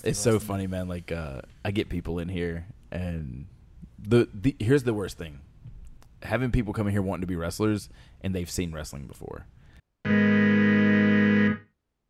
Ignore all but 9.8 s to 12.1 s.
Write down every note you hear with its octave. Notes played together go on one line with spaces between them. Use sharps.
G#2 D#3 G#3 B3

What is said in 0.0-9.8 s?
Steve It's so Austin. funny, man. Like uh, I get people in here, and the, the here's the worst thing: having people come in here wanting to be wrestlers, and they've seen wrestling before.